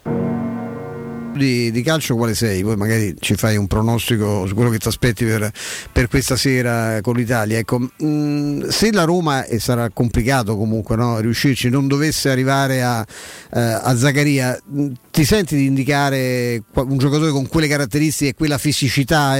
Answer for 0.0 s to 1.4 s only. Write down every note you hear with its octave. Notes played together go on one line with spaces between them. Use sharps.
G1 F#2 A#2 D3 F#3 A#3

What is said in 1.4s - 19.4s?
di, di calcio quale sei? Poi magari ci fai un pronostico su quello che ti aspetti per, per questa sera con l'Italia. Ecco, mh, se la Roma, e sarà complicato comunque no, riuscirci, non dovesse arrivare a, eh, a Zaccaria, mh, ti senti di indicare un giocatore con quelle caratteristiche e quella fisicità